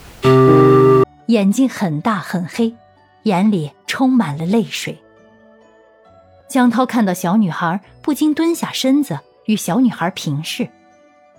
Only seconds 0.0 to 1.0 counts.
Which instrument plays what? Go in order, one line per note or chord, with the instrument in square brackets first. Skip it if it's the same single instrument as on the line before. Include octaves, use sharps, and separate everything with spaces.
[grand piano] C3 [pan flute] G4
[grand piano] D#3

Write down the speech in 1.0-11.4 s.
眼睛很大很黑，眼里充满了泪水。江涛看到小女孩，不禁蹲下身子与小女孩平视。